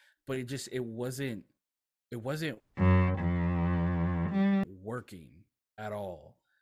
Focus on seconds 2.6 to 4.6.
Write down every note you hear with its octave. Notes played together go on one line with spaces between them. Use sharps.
F#2
F2
G3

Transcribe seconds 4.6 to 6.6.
working at all